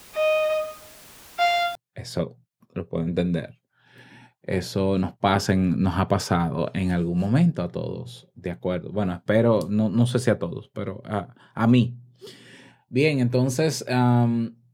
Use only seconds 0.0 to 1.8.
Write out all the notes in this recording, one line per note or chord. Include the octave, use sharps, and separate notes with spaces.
D#5
F5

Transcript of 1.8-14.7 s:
Eso lo puedo entender. Eso nos, pasa en- nos ha pasado en algún momento a todos, ¿de acuerdo? Bueno, espero, no, no sé si a todos, pero a, a mí. Bien, entonces,